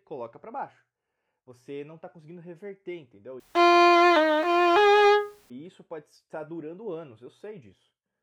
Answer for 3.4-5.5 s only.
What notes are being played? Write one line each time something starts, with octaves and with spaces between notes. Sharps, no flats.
F4
D#4
F4
G#4